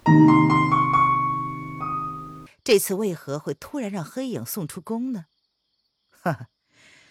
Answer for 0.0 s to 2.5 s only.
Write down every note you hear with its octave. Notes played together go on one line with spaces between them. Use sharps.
C3 D#3 A#3 D#4 A#5
C6
C6
C#6
C#6
D#6